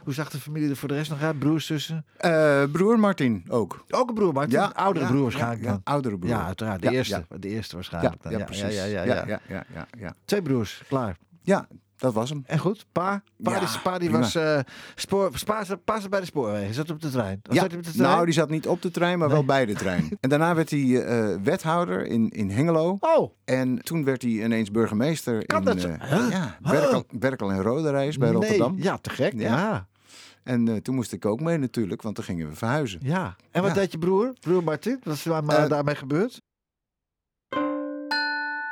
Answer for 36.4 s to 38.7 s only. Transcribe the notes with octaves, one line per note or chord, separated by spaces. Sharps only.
D4 C5
A5 F#6 A6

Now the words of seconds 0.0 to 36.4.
hoe zag de familie er voor de rest nog uit? Broers, zussen? Eh, broer Martin ook. Ook een broer Martin? oudere ja, broer ja, waarschijnlijk ja, oudere broer. Ja, uiteraard. De Ja, eerste. ja. De eerste Ja, waarschijnlijk. dan. ja, precies. Ja, ja, ja, ja, ja. ja, ja, ja, ja. Twee broers, klaar. Ja, dat was hem. En goed, pa, pa, Ja, die, pa die prima. was eh spoor, pa, bij de spoorwegen, zat op de trein. Ja, zat op de trein? nou, die zat niet op de trein, maar wel bij de trein. En daarna werd hij eh, wethouder in, in Hengelo. Oh, En toen werd hij ineens burgemeester Kan in dat eh, Huh? ja? Berkel, Berkel en Roderijs bij nee. Rotterdam. Ja, te gek. Ja. Ja. ja. En eh, toen moest ik ook mee natuurlijk, want dan gingen we verhuizen. En wat Ja. deed je broer? Broer Martin? Wat is daar, Eh, daarmee gebeurd?